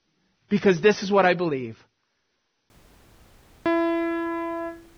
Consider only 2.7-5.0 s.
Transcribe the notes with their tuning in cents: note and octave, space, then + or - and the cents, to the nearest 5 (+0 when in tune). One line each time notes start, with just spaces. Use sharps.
E4 +25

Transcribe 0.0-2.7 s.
Because this is what I believe.